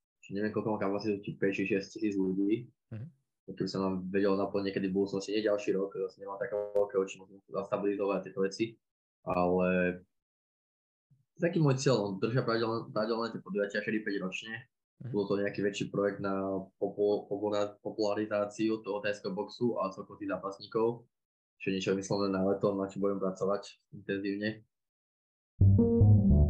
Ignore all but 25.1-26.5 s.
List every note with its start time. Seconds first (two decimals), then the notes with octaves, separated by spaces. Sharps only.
25.61 G2
25.78 A#3
26.00 G#2
26.18 G3
26.29 D2